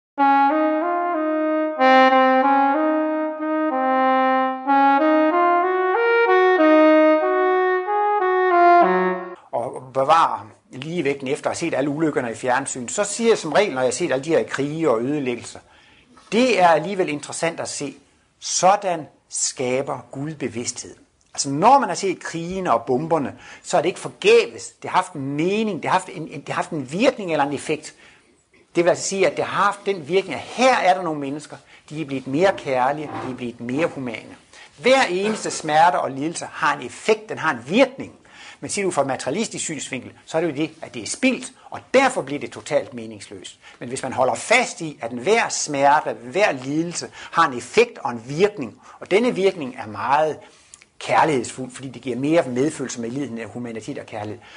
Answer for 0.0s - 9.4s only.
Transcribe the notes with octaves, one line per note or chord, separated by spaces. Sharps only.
C#4
D#4
F4
D#4
C4
C4
C#4
D#4
D#4
C4
C#4
D#4
F4
F#4
A#4
F#4
D#4
F#4
G#4
F#4
F4
F#3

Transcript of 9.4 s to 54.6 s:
at bevare ligevægten efter at have set alle ulykkerne i fjernsyn, så siger jeg som regel, når jeg har set alle de her krige og ødelæggelser, det er alligevel interessant at se. Sådan skaber Gud bevidsthed. Altså når man har set krigene og bomberne, så er det ikke forgæves. Det har haft en mening, det har haft en, det har haft en virkning eller en effekt. Det vil altså sige, at det har haft den virkning, at her er der nogle mennesker, de er blevet mere kærlige, de er blevet mere humane. Hver eneste smerte og lidelse har en effekt, den har en virkning. Men siger du fra materialistisk synsvinkel, så er det jo det, at det er spildt, og derfor bliver det totalt meningsløst. Men hvis man holder fast i, at hver smerte, hver lidelse har en effekt og en virkning, og denne virkning er meget kærlighedsfuld, fordi det giver mere medfølelse med lidelsen end humanitet og kærlighed,